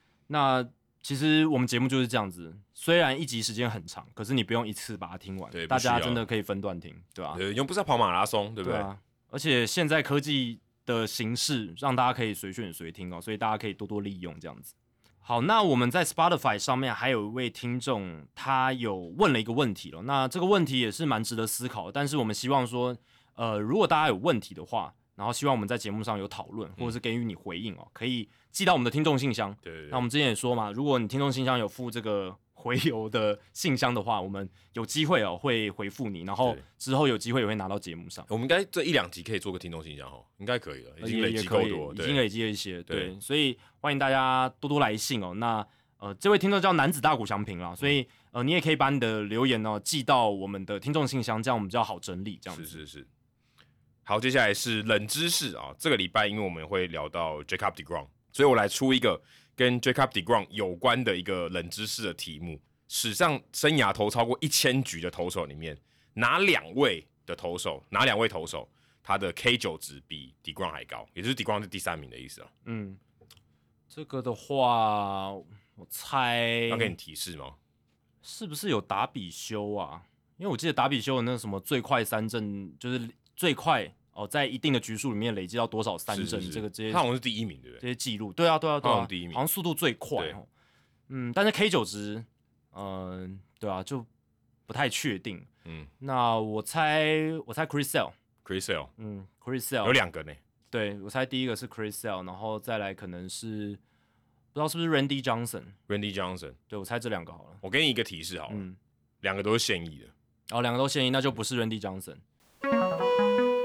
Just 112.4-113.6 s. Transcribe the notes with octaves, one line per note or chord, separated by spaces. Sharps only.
C#4 C#5
A#3
F#3
E3
F#3 B4
G#3
B3